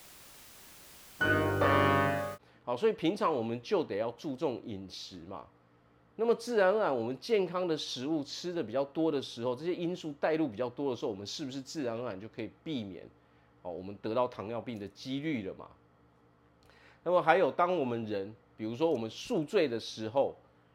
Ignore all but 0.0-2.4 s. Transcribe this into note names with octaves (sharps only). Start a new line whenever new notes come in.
G1 D#3 F#6
C#3 D5